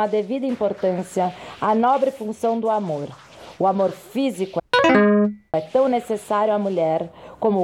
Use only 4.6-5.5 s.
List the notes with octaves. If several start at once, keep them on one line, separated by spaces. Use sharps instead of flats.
B4
C#5
E4
C4
G#3